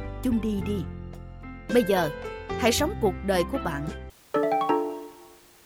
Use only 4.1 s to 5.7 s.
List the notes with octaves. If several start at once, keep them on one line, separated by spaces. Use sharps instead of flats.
D4 A4 D5
E5
G5
C#6
D4 F4 A4 A#5